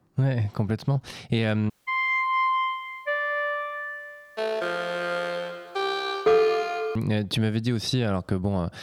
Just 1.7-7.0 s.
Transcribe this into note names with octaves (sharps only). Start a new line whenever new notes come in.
C6
D5
A3
F3
G4
F4 A4 F5 D6